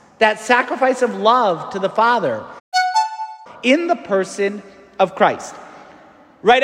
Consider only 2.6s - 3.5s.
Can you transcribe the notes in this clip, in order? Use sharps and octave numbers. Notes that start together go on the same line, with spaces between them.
F#5
A5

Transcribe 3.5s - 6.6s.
in the person of Christ. Right